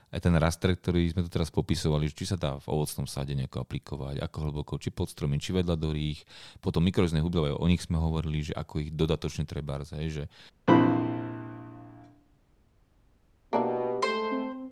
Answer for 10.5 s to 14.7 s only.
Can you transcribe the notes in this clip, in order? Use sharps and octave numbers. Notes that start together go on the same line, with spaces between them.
A#1 F2 C3 E3 C5 B5
B2 A#3 D4 E4 G4
G#3 A3 A4 C5 C6
C4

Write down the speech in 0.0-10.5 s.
aj ten raster, ktorý sme tu teraz popisovali, či sa dá v ovocnom sade nejako aplikovať, ako hlboko, či pod stromy, či vedľa do rých. Potom mikrozné hubilové, o nich sme hovorili, že ako ich dodatočne treba, hej, že